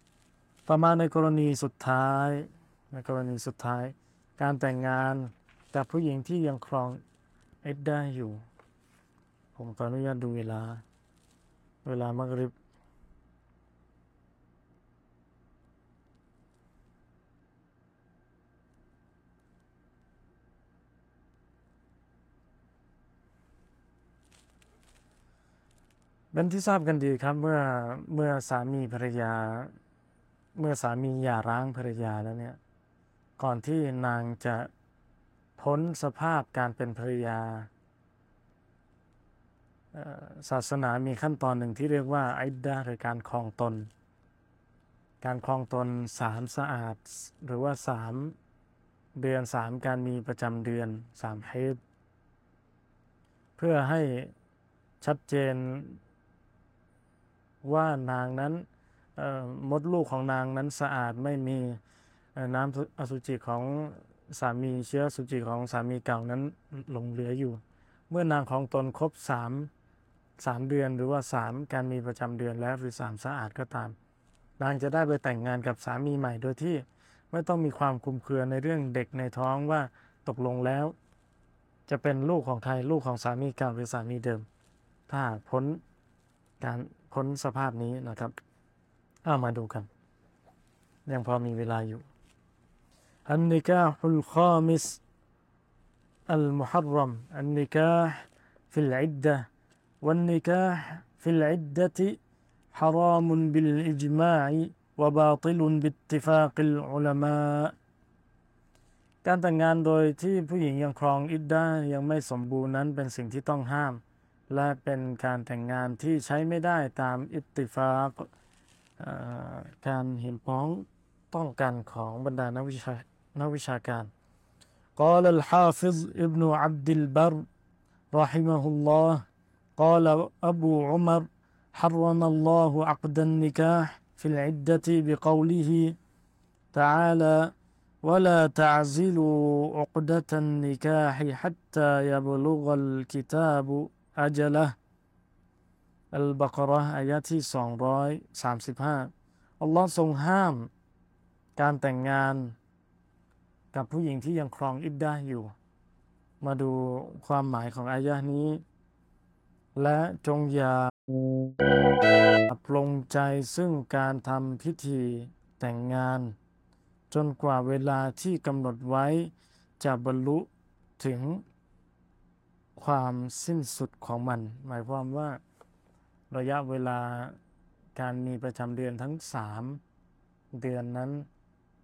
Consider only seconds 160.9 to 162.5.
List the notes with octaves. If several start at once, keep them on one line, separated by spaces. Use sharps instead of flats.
C3
C#2 B4 F#5 G5
A2 E5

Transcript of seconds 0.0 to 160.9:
ต่อมาในกรณีสุดท้ายในกรณีสุดท้ายการแต่งงานกับผู้หญิงที่ยังครองเอ็ดได้อยู่ผมขออนุญาตดูเวลาเวลามักริบเป็นที่ทราบกันดีครับเมื่อเมื่อสามีภรรยาเมื่อสามีหย่าร้างภรรยาแล้วเนี่ยก่อนที่นางจะพ้นสภาพการเป็นภรรยาศาสนามีขั้นตอนหนึ่งที่เรียกว่าไอดาหรือการคลองตนการคลองตนสามสะอาดหรือว่าสามเดือนสามการมีประจำเดือนสามเฮดเพื่อให้ชัดเจนว่านางนั้นมดลูกของนางนั้นสะอาดไม่มีน้ำอสุจิของสามีเชื้อสุจิของสามีเก่านั้นหลงเหลืออยู่เมื่อนางของตนครบสามสามเดือนหรือว่าสามการมีประจำเดือนแล้วหรือสามสะอาดก็ตามนางจะได้ไปแต่งงานกับสามีใหม่โดยที่ไม่ต้องมีความคุมเครือในเรื่องเด็กในท้องว่าตกลงแล้วจะเป็นลูกของใครลูกของสามีเก่าหรือสามีเดิมถ้าพ้นการพ้นสภาพนี้นะครับเอามาดูกันยังพอมีเวลาอยู่อันนิกาฮุลคามิสอัลมุฮัรรัมอันนิกาฟิลอิดดะ والنكاح في العدة حرام بالإجماع وباطل باتفاق العلماء การแต่งงานโดยที่ผู้หญิงยังครองอิดดายังไม่สมบูรณ์นั้นเป็นสิ่งที่ต้องห้ามและเป็นการแต่งงานที่ใช้ไม่ได้ตามอิติฟากการเห็นพ้องต้องกันของบรรดานักวิชานักวิชาการ قال الحافظ ابن عبد البر رحمه الله قال أبو عمر حرم الله عقد النكاح في العدة بقوله تعالى ولا تعزلوا عقدة النكاح حتى يبلغ الكتاب อัจละอัลบากรออายะที่ 235 อัลลอฮ์ทรงห้าม การแต่งงานกับผู้หญิงที่ยังครองอิดดาอยู่มาดูความหมายของอายะนี้และจงอย่า